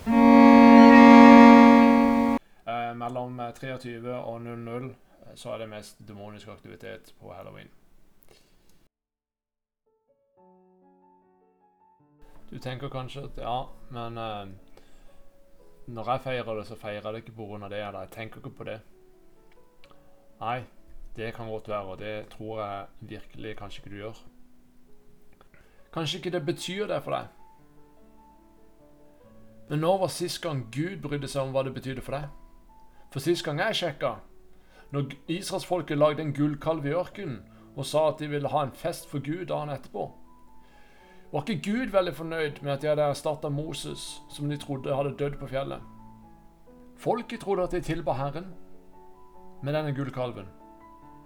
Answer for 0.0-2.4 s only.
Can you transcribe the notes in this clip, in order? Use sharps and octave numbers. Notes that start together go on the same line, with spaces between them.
A#3 C#4